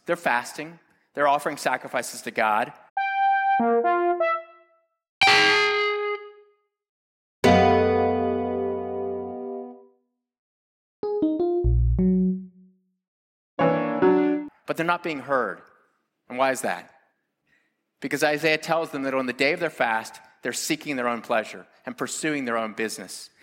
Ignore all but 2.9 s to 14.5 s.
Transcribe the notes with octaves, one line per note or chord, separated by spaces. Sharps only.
G5
A#3
F4
E5
G#4 G5
F#2 A3 B3 G4 D#5 F5
G#4
D#4
F4
A#1
F#3
D#3 E3 A#3 D4 C#5
F#3 D4